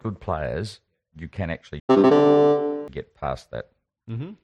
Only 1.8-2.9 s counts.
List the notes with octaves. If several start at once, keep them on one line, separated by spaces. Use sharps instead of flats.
C3
G2
C3
D3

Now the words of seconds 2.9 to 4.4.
get past that. Mhm.